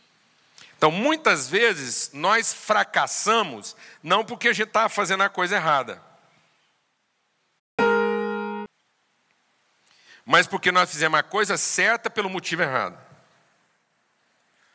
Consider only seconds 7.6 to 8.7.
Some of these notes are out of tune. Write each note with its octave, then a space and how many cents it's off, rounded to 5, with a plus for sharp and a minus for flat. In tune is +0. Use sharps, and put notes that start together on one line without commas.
G#3 +0 A#4 +0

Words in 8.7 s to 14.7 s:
mas porque nós fizemos a coisa certa pelo motivo errado.